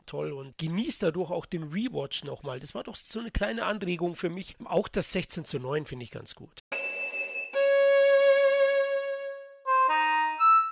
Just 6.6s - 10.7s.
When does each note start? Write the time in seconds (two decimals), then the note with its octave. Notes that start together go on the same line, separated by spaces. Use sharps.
6.72 E7
7.53 C#5
9.67 C5
9.89 D#4
10.40 E6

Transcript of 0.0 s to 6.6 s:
Toll und genieße dadurch auch den Rewatch nochmal. Das war doch so eine kleine Anregung für mich. Auch das 16 zu 9 finde ich ganz gut.